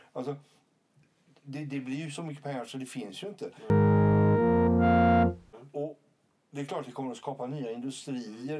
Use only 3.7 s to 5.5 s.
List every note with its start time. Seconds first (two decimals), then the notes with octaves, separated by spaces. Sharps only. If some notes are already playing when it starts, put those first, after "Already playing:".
Already playing: G#2 D#3 G#3 A#4
4.34 F2 F3 A#3
4.81 F5